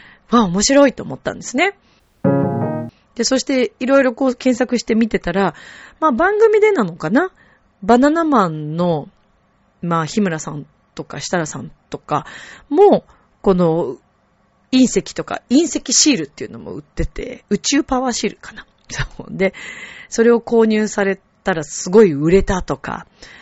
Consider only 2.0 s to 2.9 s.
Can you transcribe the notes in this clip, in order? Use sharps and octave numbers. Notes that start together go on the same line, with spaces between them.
C#3 F3 C#4
C#3 C#4
A#2
D#3 D#4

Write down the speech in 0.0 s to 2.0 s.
わあ、面白いと思ったんですね。